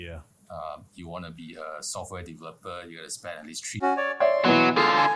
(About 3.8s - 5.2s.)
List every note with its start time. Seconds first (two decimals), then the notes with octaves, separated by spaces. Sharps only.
3.82 C#4 F#4
3.97 C#5 D5
4.20 C#5 D5 E5 C6
4.45 B2 E3 F#3
4.77 D3 F4 G#4 A4
4.97 G#5